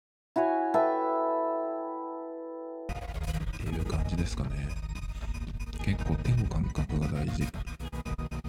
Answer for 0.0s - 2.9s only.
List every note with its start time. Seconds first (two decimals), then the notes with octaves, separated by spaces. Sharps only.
0.36 E4 F#4 C#5 G#5
0.74 A4 B4 E5 G5